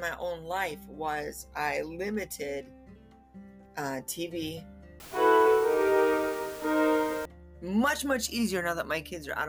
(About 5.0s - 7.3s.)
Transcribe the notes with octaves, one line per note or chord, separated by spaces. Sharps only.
E4 F#4 A4 B4
D#4 G4 A#4
D#4 A#4 C5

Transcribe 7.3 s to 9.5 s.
Much, much easier now that my kids are out